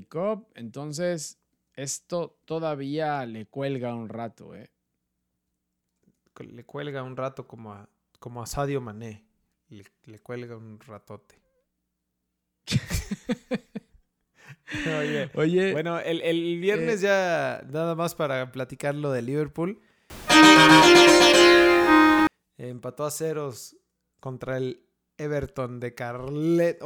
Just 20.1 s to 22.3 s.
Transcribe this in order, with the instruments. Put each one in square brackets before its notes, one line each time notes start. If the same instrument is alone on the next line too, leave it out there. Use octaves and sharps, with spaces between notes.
[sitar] A#3 D4 [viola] D#4
[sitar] G3 A#3
C3 D#3
C3 D#3
[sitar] A#3 D4 [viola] F4
[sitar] A#3 D4
C4 D#4
A#3 D4
[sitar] G#3 C4 [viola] F4
[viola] D#4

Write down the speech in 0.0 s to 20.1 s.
Cup, entonces esto todavía le cuelga un rato, ¿eh? le cuelga un rato como a, como a Sadio Mané. Le, cuelga un ratote. Oye, bueno, el, viernes eh, ya nada más para platicar lo de Liverpool.